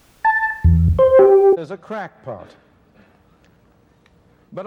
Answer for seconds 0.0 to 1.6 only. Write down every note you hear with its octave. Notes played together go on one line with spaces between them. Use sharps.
A5
E2
C5
G4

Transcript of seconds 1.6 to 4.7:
as a crackpot. But